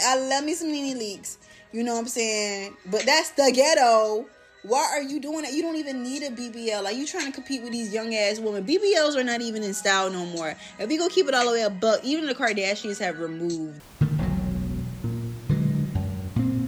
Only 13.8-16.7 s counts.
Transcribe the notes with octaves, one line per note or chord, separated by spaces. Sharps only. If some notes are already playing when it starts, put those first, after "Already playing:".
D3 D#3 A3
E1 B1 F#2 F#3
A#2
D3 E3 F#3 G#3
F#2
A#2 C4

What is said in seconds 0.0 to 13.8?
I love me some NeNe Leakes. You know what I'm saying? But that's the ghetto. Why are you doing that? You don't even need a BBL. Like you trying to compete with these young ass women. BBLs are not even in style no more. If you go keep it all the way up, but even the Kardashians have removed